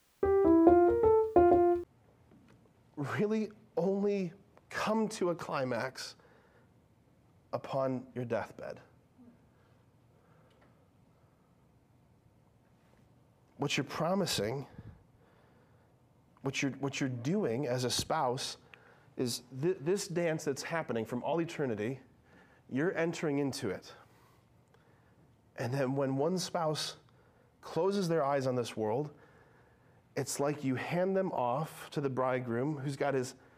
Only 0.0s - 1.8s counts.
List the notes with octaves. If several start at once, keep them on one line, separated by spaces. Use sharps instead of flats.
G4
E4
F4
A#4
A4
F4
F4